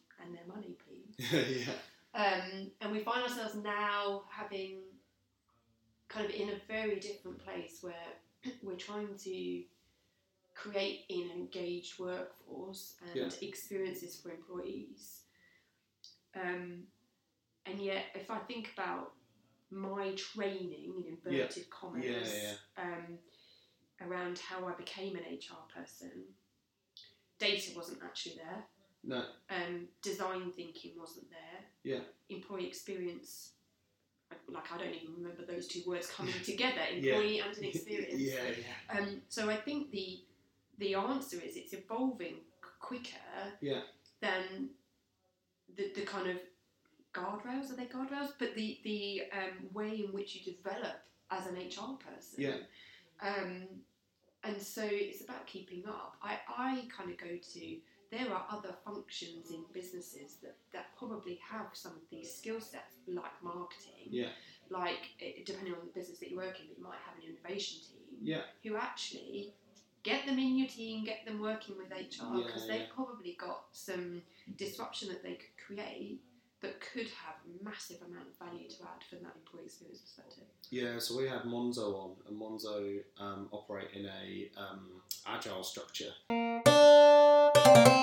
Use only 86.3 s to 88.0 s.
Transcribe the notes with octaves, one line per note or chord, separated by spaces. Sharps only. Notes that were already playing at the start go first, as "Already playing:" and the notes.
Already playing: A#3
D4
D4
C4
A#3
C4